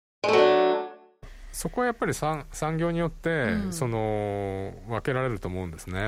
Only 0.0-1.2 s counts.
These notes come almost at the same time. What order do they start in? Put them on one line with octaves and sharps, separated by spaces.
G#3 A3 F#3 D4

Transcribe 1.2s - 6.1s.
そこはやっぱり産産業によって、うん、その分けられると思うんですね。